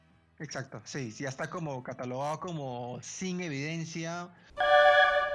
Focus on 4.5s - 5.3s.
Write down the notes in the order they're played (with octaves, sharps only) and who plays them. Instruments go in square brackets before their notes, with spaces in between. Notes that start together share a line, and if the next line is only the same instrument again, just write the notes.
[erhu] D5 [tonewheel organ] F#5 G#6